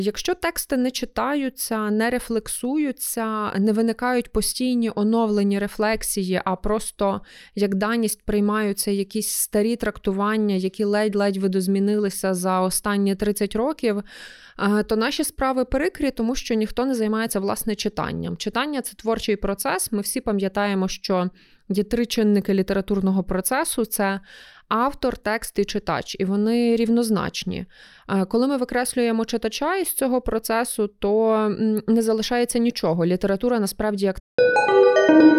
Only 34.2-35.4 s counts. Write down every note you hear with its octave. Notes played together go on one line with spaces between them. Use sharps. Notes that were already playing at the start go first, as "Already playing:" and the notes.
B4
G#5
G4
B4
D#5
D#4
B4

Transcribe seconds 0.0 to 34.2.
якщо тексти не читаються, не рефлексуються, не виникають постійні оновлені рефлексії, а просто як даність приймаються якісь старі трактування, які ледь-ледь видозмінилися за останні 30 років, е, то наші справи перекрі, тому що ніхто не займається власне читанням. Читання це творчий процес. Ми всі пам'ятаємо, що є три чинники літературного процесу: це автор, текст і читач, і вони рівнозначні. Коли ми викреслюємо читача із цього процесу, то не залишається нічого. Література насправді як